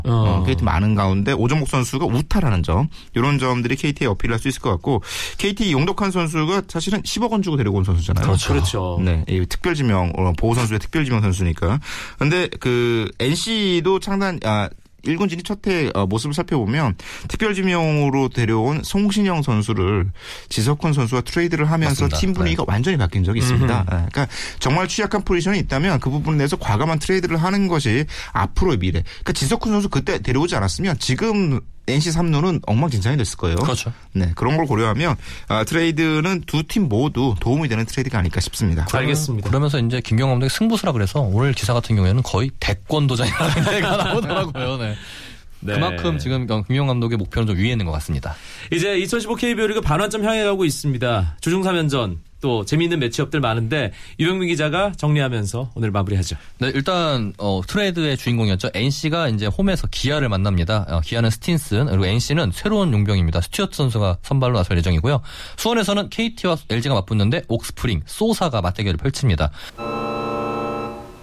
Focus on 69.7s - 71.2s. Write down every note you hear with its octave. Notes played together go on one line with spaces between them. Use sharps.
D2 A#2 E6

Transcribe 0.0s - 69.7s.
어. 어, KT 많은 가운데 오정목 선수가 우타라는 점 이런 점들이 KT에 어필할 수 있을 것 같고 KT 용덕한 선수가 사실은 10억 원 주고 데리고 온 선수잖아요. 그렇죠. 네, 이 특별지명 어, 보호 선수의 특별지명 선수니까. 근데 그 NC도 창단 아 1군 진입 첫해 어, 모습을 살펴보면 특별지명으로 데려온 송신영 선수를 지석훈 선수와 트레이드를 하면서 맞습니다. 팀 분위기가 완전히 바뀐 적이 있습니다. 네, 그러니까 정말 취약한 포지션이 있다면 그 부분에 대해서 과감한 트레이드를 하는 것이 앞으로의 미래. 그러니까 지석훈 선수 그때 데려오지 않았으면 지금 NC 3루는 엉망진창이 됐을 거예요. 그렇죠. 네, 그런 걸 고려하면 아, 트레이드는 두 팀 모두 도움이 되는 트레이드가 아닐까 싶습니다. 알겠습니다. 그러면서 이제 김경문 감독의 승부수라 그래서 오늘 기사 같은 경우에는 거의 대권 도전이라는 얘기가 나오더라고요. 네. 네. 그만큼 지금 김경문 감독의 목표는 좀 위에 있는 것 같습니다. 이제 2015 KBO 리그 반환점 향해 가고 있습니다. 주중 3연전 또 재미있는 매치업들 많은데 유병민 기자가 정리하면서 오늘 마무리하죠. 네, 일단 어, 트레이드의 주인공이었죠. NC가 이제 홈에서 기아를 만납니다. 어, 기아는 스틴슨 그리고 NC는 새로운 용병입니다. 스튜어트 선수가 선발로 나설 예정이고요. 수원에서는 KT와 LG가 맞붙는데 옥스프링, 소사가 맞대결을 펼칩니다.